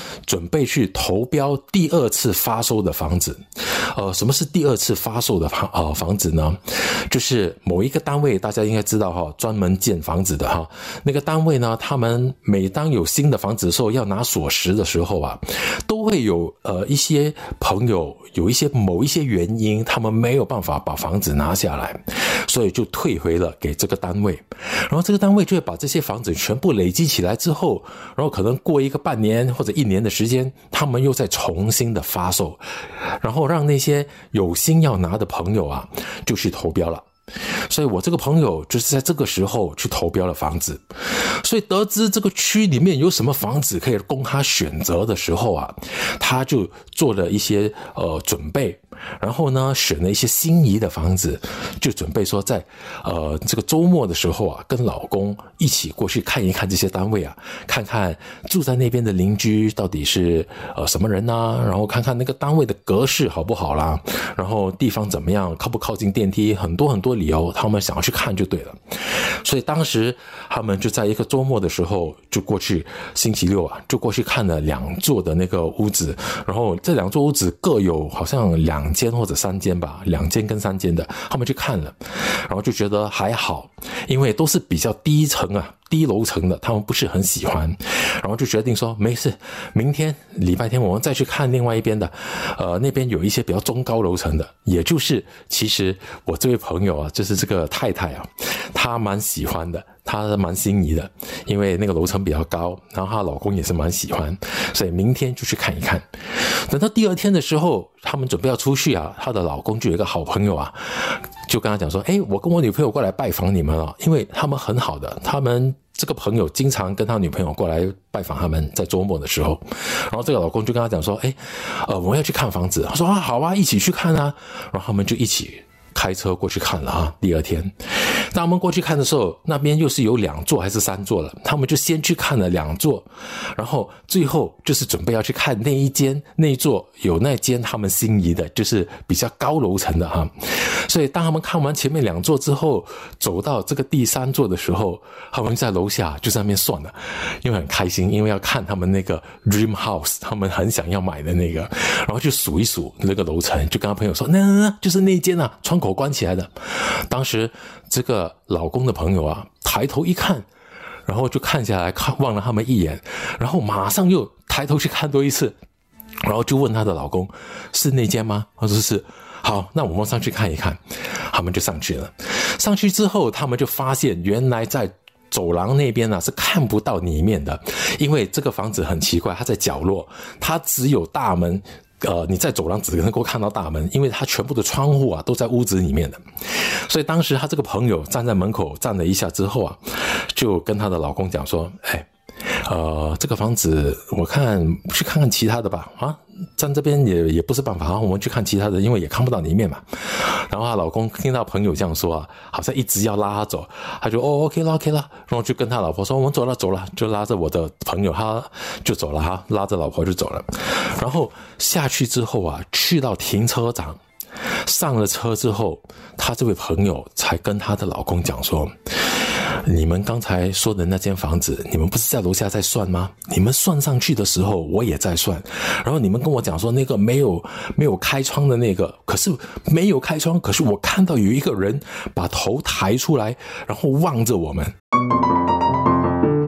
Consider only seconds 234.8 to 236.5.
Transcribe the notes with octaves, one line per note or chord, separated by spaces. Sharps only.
B2 C#6
F2 C6
B5
F2
B5
F2 A#5
A#5
C3
B5
F2 C6
F2
D3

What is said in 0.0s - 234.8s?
准备去投标第二次发售的房子，呃，什么是第二次发售的房呃房子呢？就是某一个单位，大家应该知道哈，专门建房子的哈，那个单位呢，他们每当有新的房子的时候要拿锁匙的时候啊，都会有呃一。些朋友有一些某一些原因，他们没有办法把房子拿下来，所以就退回了给这个单位。然后这个单位就会把这些房子全部累积起来之后，然后可能过一个半年或者一年的时间，他们又再重新的发售，然后让那些有心要拿的朋友啊，就去投标了。所以我这个朋友就是在这个时候去投标了房子，所以得知这个区里面有什么房子可以供他选择的时候啊，他就做了一些呃准备。然后呢，选了一些心仪的房子，就准备说在，呃，这个周末的时候啊，跟老公一起过去看一看这些单位啊，看看住在那边的邻居到底是呃什么人呐，然后看看那个单位的格式好不好啦，然后地方怎么样，靠不靠近电梯，很多很多理由，他们想要去看就对了。所以当时他们就在一个周末的时候就过去，星期六啊，就过去看了两座的那个屋子，然后这两座屋子各有好像两。间或者三间吧，两间跟三间的，后面去看了，然后就觉得还好，因为都是比较低层啊。低楼层的，他们不是很喜欢，然后就决定说没事，明天礼拜天我们再去看另外一边的，呃，那边有一些比较中高楼层的，也就是其实我这位朋友啊，就是这个太太啊，她蛮喜欢的，她蛮心仪的，因为那个楼层比较高，然后她老公也是蛮喜欢，所以明天就去看一看。等到第二天的时候，他们准备要出去啊，她的老公就有一个好朋友啊，就跟他讲说，哎，我跟我女朋友过来拜访你们了，因为他们很好的，他们。这个朋友经常跟他女朋友过来拜访他们，在周末的时候，然后这个老公就跟他讲说：“哎，呃，我们要去看房子。”他说：“啊，好啊，一起去看啊。”然后他们就一起。开车过去看了啊，第二天，当我们过去看的时候，那边又是有两座还是三座了？他们就先去看了两座，然后最后就是准备要去看那一间那一座有那间他们心仪的，就是比较高楼层的哈。所以当他们看完前面两座之后，走到这个第三座的时候，他们在楼下就在那边算了，因为很开心，因为要看他们那个 dream house，他们很想要买的那个，然后就数一数那个楼层，就跟他朋友说：“那那那就是那间啊，窗口关起来的。”当时这个老公的朋友啊，抬头一看，然后就看下来看望了他们一眼，然后马上又抬头去看多一次，然后就问他的老公：“是那间吗？”他说：“是。”好，那我们上去看一看，他们就上去了。上去之后，他们就发现，原来在走廊那边呢是看不到里面的，因为这个房子很奇怪，它在角落，它只有大门。呃，你在走廊只能够看到大门，因为他全部的窗户啊都在屋子里面的。所以当时他这个朋友站在门口站了一下之后啊，就跟她的老公讲说：“哎。”呃，这个房子我看去看看其他的吧，啊，站这边也也不是办法，我们去看其他的，因为也看不到里面嘛。然后她老公听到朋友这样说啊，好像一直要拉她走，他就哦，OK 了，OK 了，然后就跟他老婆说，我们走了，走了，就拉着我的朋友，他 就走了哈，拉着老婆就走了。然后下去之后啊，去到停车场，上了车之后，他这位朋友才跟他的老公讲说。你们刚才说的那间房子，你们不是在楼下在算吗？你们算上去的时候，我也在算。然后你们跟我讲说，那个没有没有开窗的那个，可是没有开窗，可是我看到有一个人把头抬出来，然后望着我们，